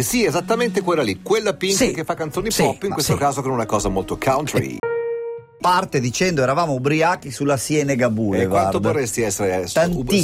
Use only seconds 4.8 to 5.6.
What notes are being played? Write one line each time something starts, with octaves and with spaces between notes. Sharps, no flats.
A#4